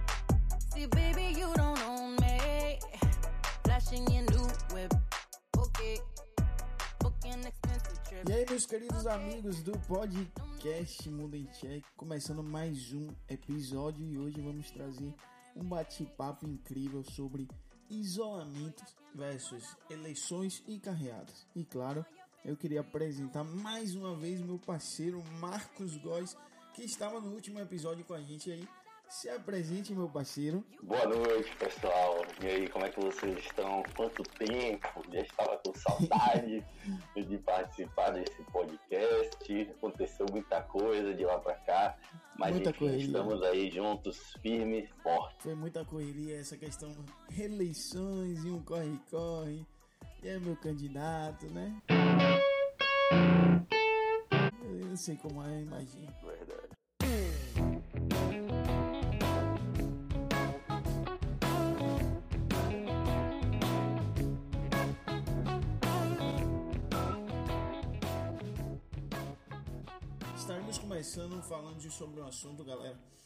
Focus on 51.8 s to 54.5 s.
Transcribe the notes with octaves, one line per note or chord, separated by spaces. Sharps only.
D3 F3 A#3 C#4 A4
C#5
C#5
F2 D3 F3
A4
C#3 E3 G3 G4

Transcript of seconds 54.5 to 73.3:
Eu não sei como é, imagino. Verdade. Começando falando sobre um assunto, galera,